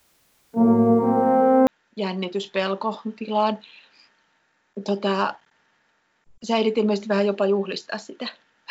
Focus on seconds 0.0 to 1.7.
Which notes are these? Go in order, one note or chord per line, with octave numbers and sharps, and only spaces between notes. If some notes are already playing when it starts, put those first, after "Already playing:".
A2 F#3 A3 A#3
C4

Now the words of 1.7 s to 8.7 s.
jännitys, pelko tilaan. Tota, sä ehdit ilmeisesti vähän jopa juhlistaa sitä.